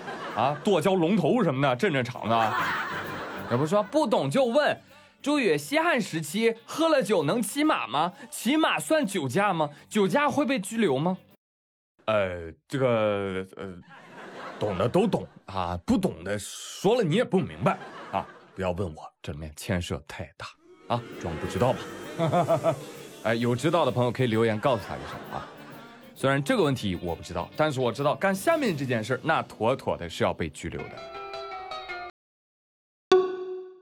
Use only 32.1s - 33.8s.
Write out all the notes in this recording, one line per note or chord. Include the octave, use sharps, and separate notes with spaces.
F#4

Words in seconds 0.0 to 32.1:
啊，剁椒龙头什么的，镇镇场子。这不说不懂就问。朱宇，西汉时期喝了酒能骑马吗？骑马算酒驾吗？酒驾会被拘留吗？呃，这个呃，懂的都懂啊，不懂的说了你也不明白啊。不要问我，这里面牵涉太大啊，装不知道吧。哎，有知道的朋友可以留言告诉他一声啊。虽然这个问题我不知道，但是我知道干下面这件事那妥妥的是要被拘留的。